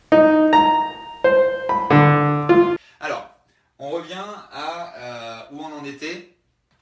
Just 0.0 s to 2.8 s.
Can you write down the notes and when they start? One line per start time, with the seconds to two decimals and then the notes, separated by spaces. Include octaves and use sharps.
0.12 D#4
0.53 A#5
1.24 C5
1.69 B5
1.90 D3
2.49 F4